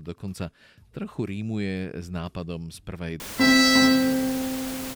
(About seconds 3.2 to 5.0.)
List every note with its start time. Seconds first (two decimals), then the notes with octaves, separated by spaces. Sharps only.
3.39 C4 E5
3.75 C4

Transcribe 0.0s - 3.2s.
dokonca trochu rímuje s nápadom z prvej